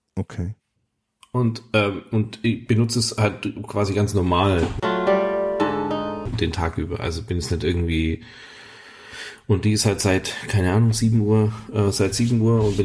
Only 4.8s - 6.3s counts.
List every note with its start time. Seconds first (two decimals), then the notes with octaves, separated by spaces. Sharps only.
4.82 F#3 A3 F4
5.07 G3 D5
5.60 G#2 D3 A4
5.91 D#4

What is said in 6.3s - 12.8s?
den Tag über. Also bin es nicht irgendwie. Und die ist halt seit, keine Ahnung, 7 Uhr, äh, seit 7 Uhr und bin